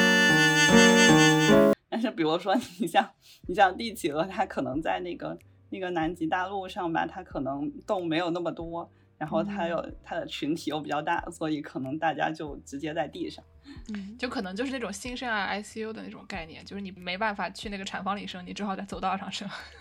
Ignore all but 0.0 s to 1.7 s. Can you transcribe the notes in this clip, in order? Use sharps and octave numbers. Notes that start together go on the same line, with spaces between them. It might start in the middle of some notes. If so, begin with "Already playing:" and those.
Already playing: F#3 A#3 D4
D#3
F#3 A#3
D#3
G#3 C#4 E4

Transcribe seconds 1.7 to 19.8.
但是比如说你像你像帝企鹅，它可能在那个那个南极大陆上吧，它可能洞没有那么多，然后它有它的群体又比较大，所以可能大家就直接在地上。嗯就可能就是那种新生儿 ICU 的那种概念，就是你没办法去那个产房里生，你只好在走道上生。